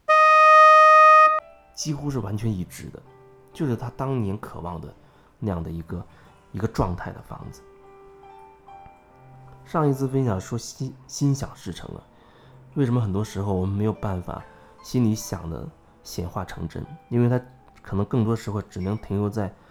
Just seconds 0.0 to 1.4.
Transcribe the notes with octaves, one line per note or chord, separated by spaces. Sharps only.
D#5